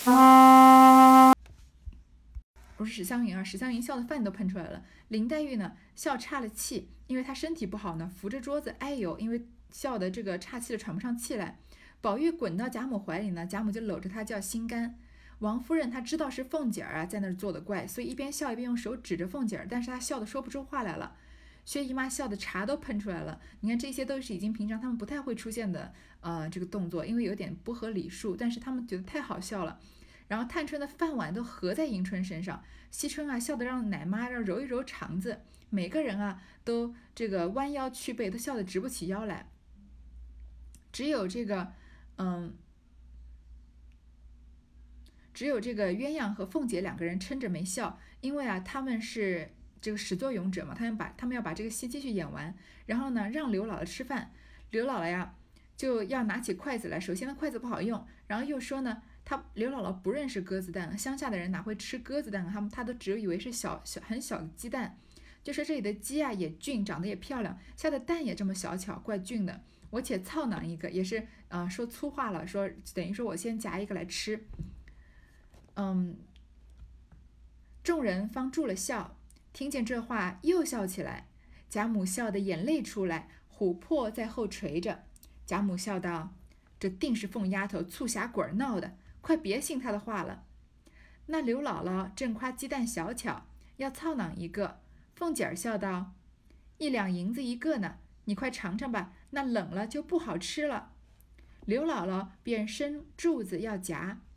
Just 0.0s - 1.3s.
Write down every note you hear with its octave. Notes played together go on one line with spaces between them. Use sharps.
B3
C4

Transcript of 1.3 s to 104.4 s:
不是史湘云啊，史湘云笑的饭都喷出来了。林黛玉呢，笑岔了气，因为她身体不好呢，扶着桌子哎呦，因为笑的这个岔气的喘不上气来。宝玉滚到贾母怀里呢，贾母就搂着她叫心肝。王夫人她知道是凤姐儿啊在那儿做的怪，所以一边笑一边用手指着凤姐儿，但是她笑的说不出话来了。薛姨妈笑的茶都喷出来了。你看这些都是已经平常他们不太会出现的呃这个动作，因为有点不合礼数，但是他们觉得太好笑了。然后探春的饭碗都合在迎春身上，惜春啊笑得让奶妈要揉一揉肠子，每个人啊都这个弯腰屈背，都笑得直不起腰来。只有这个，嗯，只有这个鸳鸯和凤姐两个人撑着没笑，因为啊他们是这个始作俑者嘛，他们把他们要把这个戏继续演完，然后呢让刘姥姥吃饭，刘姥姥呀就要拿起筷子来，首先呢筷子不好用，然后又说呢。他刘姥姥不认识鸽子蛋，乡下的人哪会吃鸽子蛋啊？他们他都只有以为是小小很小的鸡蛋，就说这里的鸡啊也俊，长得也漂亮，下的蛋也这么小巧，怪俊的。我且操囊一个，也是啊，说粗话了，说等于说我先夹一个来吃。嗯，众人方住了笑，听见这话又笑起来，贾母笑得眼泪出来，琥珀在后垂着。贾母笑道：“这定是凤丫头促狭鬼闹的。”快别信他的话了。那刘姥姥正夸鸡蛋小巧，要操囊一个。凤姐儿笑道：“一两银子一个呢，你快尝尝吧。那冷了就不好吃了。”刘姥姥便伸柱子要夹，